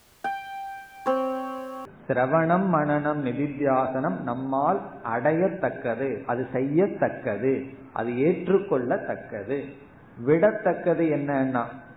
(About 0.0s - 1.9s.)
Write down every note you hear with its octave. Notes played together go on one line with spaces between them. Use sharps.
G5
C4 C#5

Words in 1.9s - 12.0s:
சிரவணம் மனநம் நிதித்தியாசனம் நம்மால் அடையத்தக்கது. அது செய்யத்தக்கது. அது ஏற்றுக்கொள்ளத்தக்கது. விடத்தக்கது என்னன்னா